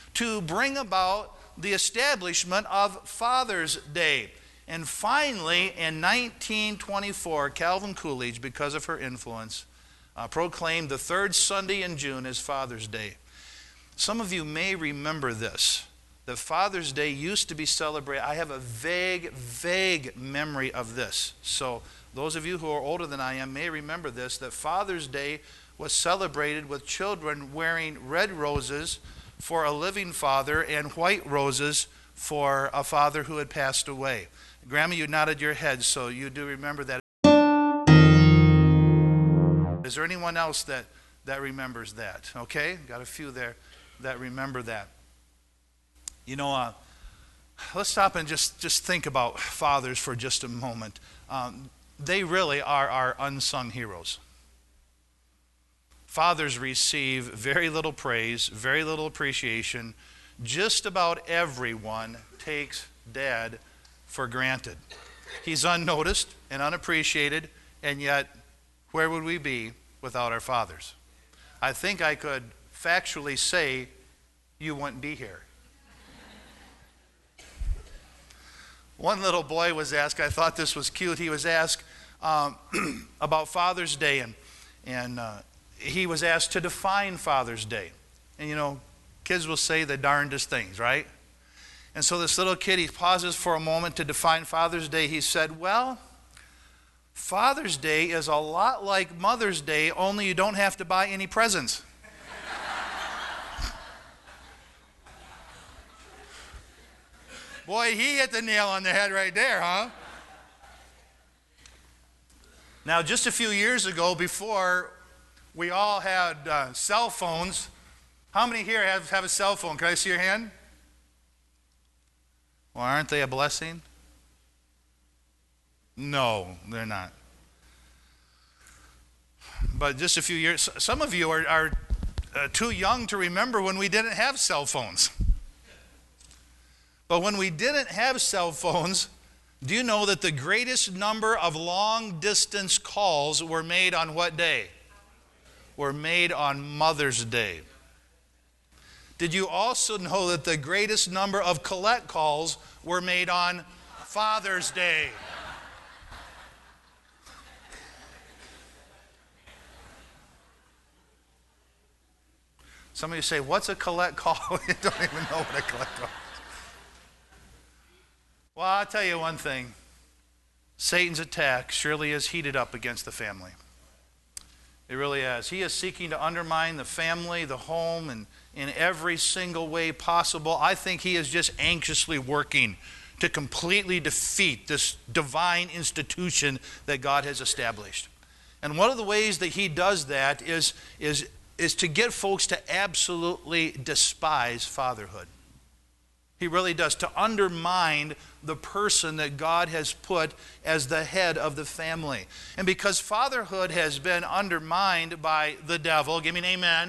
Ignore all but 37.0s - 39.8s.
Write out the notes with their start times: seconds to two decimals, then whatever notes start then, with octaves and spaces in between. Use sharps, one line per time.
37.24 D4
37.87 F2 D#3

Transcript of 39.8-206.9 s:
Is there anyone else that, that remembers that? Okay, got a few there that remember that. You know, uh, let's stop and just, just think about fathers for just a moment. Um, they really are our unsung heroes. Fathers receive very little praise, very little appreciation. Just about everyone takes dad for granted. He's unnoticed and unappreciated, and yet, where would we be without our fathers? I think I could factually say you wouldn't be here. One little boy was asked, I thought this was cute, he was asked um, about Father's Day, and, and uh, he was asked to define Father's Day. And you know, kids will say the darndest things, right? And so this little kid, he pauses for a moment to define Father's Day. He said, Well, Father's Day is a lot like Mother's Day, only you don't have to buy any presents. Boy, he hit the nail on the head right there, huh? Now, just a few years ago, before we all had uh, cell phones. How many here have, have a cell phone? Can I see your hand? Well, aren't they a blessing? No, they're not. But just a few years, some of you are, are uh, too young to remember when we didn't have cell phones. But when we didn't have cell phones, do you know that the greatest number of long distance calls were made on what day? Were made on Mother's Day. Did you also know that the greatest number of collect calls were made on Father's Day? Some of you say, What's a collect call? you don't even know what a collect call is. Well, I'll tell you one thing Satan's attack surely is heated up against the family. It really is. He is seeking to undermine the family, the home, and in every single way possible. I think he is just anxiously working to completely defeat this divine institution that God has established. And one of the ways that he does that is, is, is to get folks to absolutely despise fatherhood. He really does, to undermine the person that God has put as the head of the family. And because fatherhood has been undermined by the devil, give me an amen.